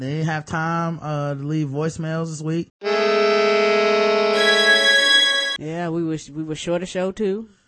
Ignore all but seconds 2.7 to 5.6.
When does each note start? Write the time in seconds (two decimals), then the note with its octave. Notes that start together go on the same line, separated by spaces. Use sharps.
2.84 G#3 A3
4.36 C#5 G#6 B6